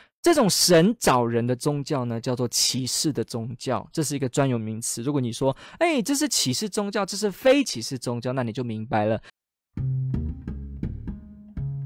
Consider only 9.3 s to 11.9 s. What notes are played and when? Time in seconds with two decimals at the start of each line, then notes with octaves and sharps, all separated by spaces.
9.77 C3
10.14 D#2
10.29 C4
10.48 C#2
10.83 D1
11.07 G#3
11.57 C#3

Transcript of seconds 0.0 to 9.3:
这种神找人的宗教呢，叫做歧视的宗教，这是一个专有名词。如果你说，哎，这是歧视宗教，这是非歧视宗教，那你就明白了。